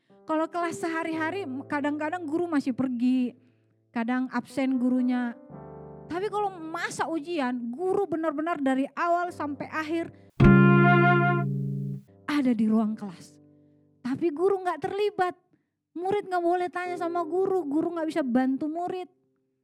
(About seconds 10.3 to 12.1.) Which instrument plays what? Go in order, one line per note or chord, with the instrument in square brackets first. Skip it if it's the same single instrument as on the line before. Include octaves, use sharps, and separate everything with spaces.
[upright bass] C#3 G3 [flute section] F4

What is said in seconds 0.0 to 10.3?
Kalau kelas sehari-hari kadang-kadang guru masih pergi, kadang absen gurunya. Tapi kalau masa ujian, guru benar-benar dari awal sampai akhir